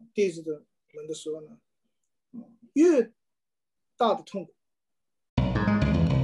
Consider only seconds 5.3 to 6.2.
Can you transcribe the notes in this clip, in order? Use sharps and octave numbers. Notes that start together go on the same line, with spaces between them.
B1
G#2
G#3
C#2
E2
C2